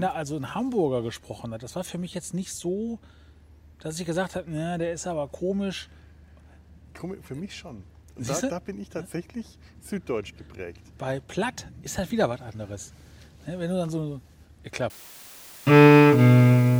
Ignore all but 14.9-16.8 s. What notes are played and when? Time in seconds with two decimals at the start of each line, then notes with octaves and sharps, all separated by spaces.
15.67 D3
16.16 B2